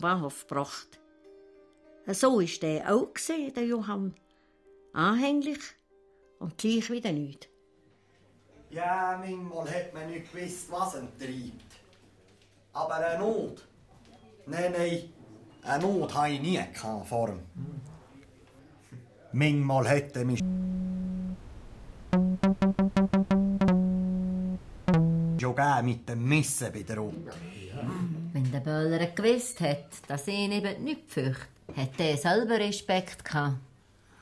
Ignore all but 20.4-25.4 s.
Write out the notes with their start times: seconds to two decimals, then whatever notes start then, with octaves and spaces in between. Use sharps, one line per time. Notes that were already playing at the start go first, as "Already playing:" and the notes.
Already playing: F#3
22.13 F#3
22.43 G3
22.62 G3
22.79 G3
22.97 G3
23.13 G3
23.31 G3
23.61 G3
23.68 F#3
24.88 F#3
24.94 E3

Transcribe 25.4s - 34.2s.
schon gern mit dem Messen bedroht. Wenn der Böller gewusst hat, dass ihn eben nicht fürchtet, hat er selber Respekt gehabt.